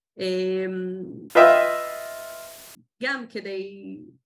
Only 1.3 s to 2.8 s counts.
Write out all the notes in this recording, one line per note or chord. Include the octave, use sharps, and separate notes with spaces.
F4 B4 D#5 E5 G5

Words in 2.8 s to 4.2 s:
גם כדי...